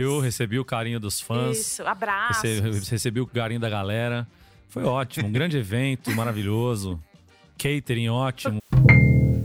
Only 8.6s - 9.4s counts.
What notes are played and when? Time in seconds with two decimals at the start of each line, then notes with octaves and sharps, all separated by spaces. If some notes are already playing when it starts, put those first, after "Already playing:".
8.72 C3 D#3
8.84 D#1 C7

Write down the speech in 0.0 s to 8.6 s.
Rio, recebi o carinho dos fãs, Isso, abraços. recebi, recebi o carinho da galera. Foi ótimo, um grande evento, maravilhoso. Catering ótimo.